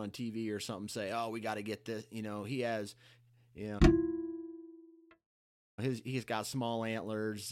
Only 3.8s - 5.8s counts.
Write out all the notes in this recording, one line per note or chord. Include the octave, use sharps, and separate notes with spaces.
E4 F4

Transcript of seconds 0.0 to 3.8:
on TV or something say, "Oh, we got to get this." You know, he has, you know,